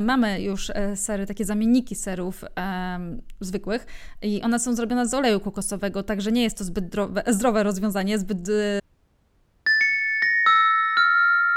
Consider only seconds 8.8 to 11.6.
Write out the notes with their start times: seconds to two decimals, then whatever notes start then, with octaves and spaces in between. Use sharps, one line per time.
9.66 A6
9.81 C#7
10.22 A#6
10.46 E6
10.97 F6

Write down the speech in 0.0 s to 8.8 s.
mamy już e, sery, takie zamienniki serów um, zwykłych i one są zrobione z oleju kokosowego, także nie jest to zbyt zdrowe rozwiązanie, zbyt